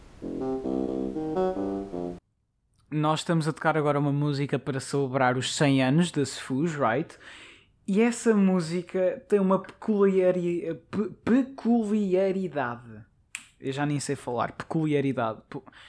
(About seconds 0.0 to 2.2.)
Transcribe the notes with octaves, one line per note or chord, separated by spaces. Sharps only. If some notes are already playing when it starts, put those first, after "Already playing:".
F1
C3
C2
C2
D#3
F#3
G2
F2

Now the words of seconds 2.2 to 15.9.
nós estamos a tocar agora uma música para celebrar os 100 anos da Sfus, right? E essa música tem uma peculiari... Pe peculiaridade. Eu já nem sei falar. Peculiaridade.